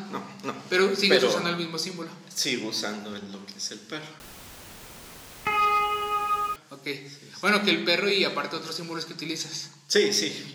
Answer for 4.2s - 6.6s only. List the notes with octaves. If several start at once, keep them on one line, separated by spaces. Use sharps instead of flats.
G#4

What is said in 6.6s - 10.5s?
Ok. Bueno, que el perro y aparte otros símbolos que utilizas. Sí, sí.